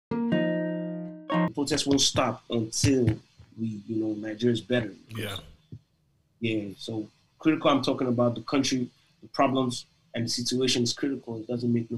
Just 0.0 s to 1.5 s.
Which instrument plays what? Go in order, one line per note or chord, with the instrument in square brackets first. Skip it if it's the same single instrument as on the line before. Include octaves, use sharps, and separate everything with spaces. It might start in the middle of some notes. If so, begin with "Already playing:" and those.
[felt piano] A#3
[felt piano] F3 [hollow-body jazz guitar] D#4
[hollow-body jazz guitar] F3 D#4 C#5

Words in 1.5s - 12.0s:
protest won't stop until we, you know, Nigeria's better. Yeah. Yeah. So critical, I'm talking about the country, the problems, and the situation is critical. It doesn't make no